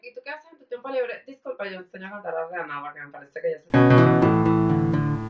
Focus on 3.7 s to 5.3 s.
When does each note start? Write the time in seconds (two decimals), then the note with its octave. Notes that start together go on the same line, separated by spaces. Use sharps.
3.74 B2 C#4
3.90 B2
3.98 E3
4.06 B2
4.22 A2 E3
4.45 E3
4.70 D3
4.93 D3